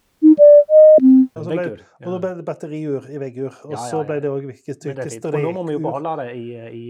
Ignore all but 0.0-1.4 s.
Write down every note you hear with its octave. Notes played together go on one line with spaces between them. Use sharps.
D#4
D5
D#5
C4